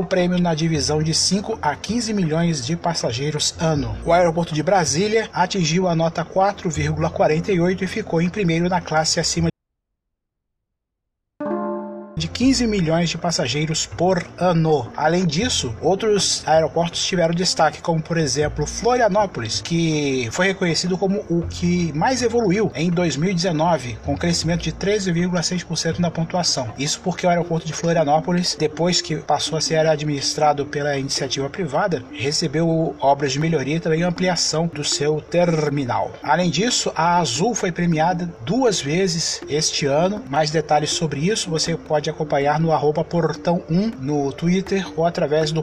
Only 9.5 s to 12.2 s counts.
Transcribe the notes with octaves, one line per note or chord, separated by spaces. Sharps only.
D4
G#3
F4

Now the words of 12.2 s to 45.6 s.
de 15 milhões de passageiros por ano. Além disso, outros aeroportos tiveram destaque, como por exemplo Florianópolis, que foi reconhecido como o que mais evoluiu em 2019, com crescimento de 13,6% na pontuação. Isso porque o aeroporto de Florianópolis, depois que passou a ser administrado pela iniciativa privada, recebeu obras de melhoria e também ampliação do seu terminal. Além disso, a Azul foi premiada duas vezes este ano. Mais detalhes sobre isso você pode acompanhar no arroba portão1 no Twitter ou através do